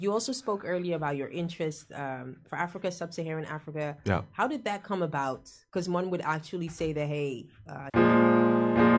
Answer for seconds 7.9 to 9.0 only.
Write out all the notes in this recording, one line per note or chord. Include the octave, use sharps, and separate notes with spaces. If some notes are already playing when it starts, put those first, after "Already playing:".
A#2 F3 G#3
A#2 F3 G#3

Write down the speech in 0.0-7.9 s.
you also spoke earlier about your interest um, for Africa, sub-Saharan Africa. Yeah. How did that come about? Because one would actually say that, hey, uh,